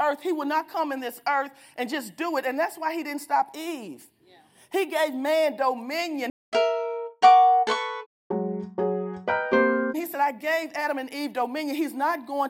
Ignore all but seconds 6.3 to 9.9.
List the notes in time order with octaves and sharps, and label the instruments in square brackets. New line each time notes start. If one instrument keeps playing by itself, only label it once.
[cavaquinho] A#4 E5
A#4 F#5 C#6 D6
A4 B4 C6 C#6
[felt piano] F#3 G#3
F#3 G#4
[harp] B4 G5 [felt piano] D#5 A#5 F6
[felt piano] A#3 C4 [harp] G4 C5